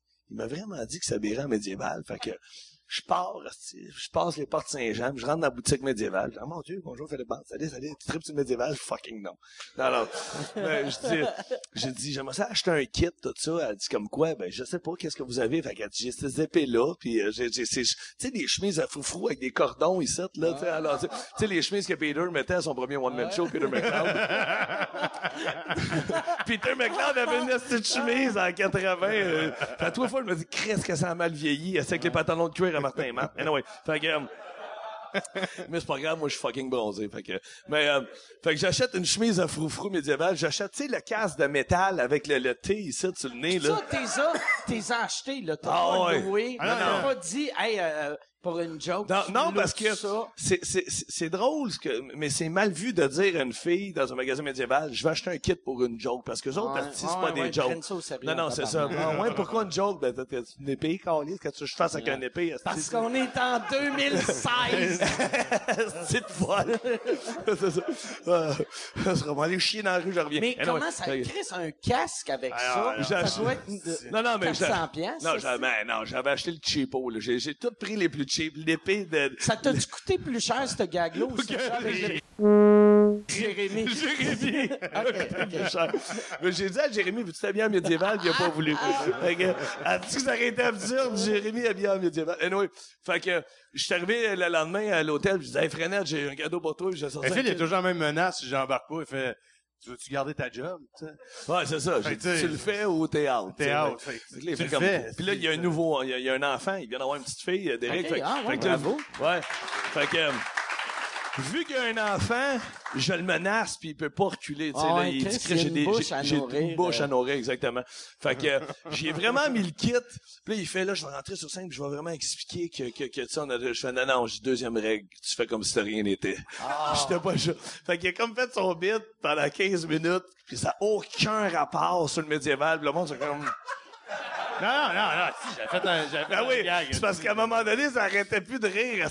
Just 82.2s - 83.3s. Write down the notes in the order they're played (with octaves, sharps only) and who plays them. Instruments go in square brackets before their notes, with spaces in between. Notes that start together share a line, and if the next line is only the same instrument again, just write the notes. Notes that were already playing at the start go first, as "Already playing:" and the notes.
[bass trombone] G#3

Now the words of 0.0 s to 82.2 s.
il m'a vraiment dit que ça s'habillerait en médiéval. Fait que, je pars, je passe les portes Saint-Jean, je rentre dans la boutique médiévale. Je dis, Ah, mon Dieu, bonjour Philippe Bande. Salut, salut, tu tripes sur le médiéval? Fucking non. Non, non. Ben, je dis, j'ai dit, j'aimerais ça acheter un kit, tout ça. Elle dit, comme quoi? Ben, je sais pas, qu'est-ce que vous avez? Fait qu'elle dit, j'ai ces épées-là, puis euh, j'ai, tu sais, des chemises à froufrou avec des cordons ici, là, tu sais, alors, tu sais, les chemises que Peter mettait à son premier one-man show, Peter McLeod. Peter McLeod avait une petite chemise en 80. Euh, à trois fois, je me dis, qu'est-ce que ça a mal vieilli, avec les pantalons de cuir à Martin et Matt. Anyway, fait que, euh, mais c'est pas grave, moi je suis fucking bronzé. Fait que, mais euh, fait que j'achète une chemise à froufrou médiévale. J'achète, tu sais, le casque de métal avec le, le T ici sur le nez là. Ça, t'es ça, t'es acheté, là. T'as Ah pas ouais. loué. Ah non, T'as non. pas dit, hey, euh, pour une joke. Non, non, parce que c'est c'est c'est c'est drôle, ce que mais c'est mal vu de dire à une fille dans un magasin médiéval, je vais acheter un kit pour une joke parce que les autres artistes c'est pas des jokes. non non, c'est ça. Ah ouais, pourquoi une joke? Ben t'as une épée, Carlis, que tu je fasse avec une épée. Parce qu'on est en 2016. c'est de folle. c'est ça. Euh, ça sera bon, aller chier dans la rue, je reviens. Mais comment ça crée un casque avec Alors, ça? Non, non, mais 400 j'ai- piastres, Non, j'avais, non, j'avais acheté le cheapo, là. J'ai tout pris les plus cheap. L'épée de, Ça t'a-tu coûté plus cher, ce gag-là, ou c'est ça avec le petit